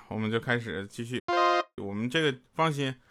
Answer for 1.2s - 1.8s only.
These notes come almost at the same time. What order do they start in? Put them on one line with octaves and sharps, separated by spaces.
F4 C5 D#5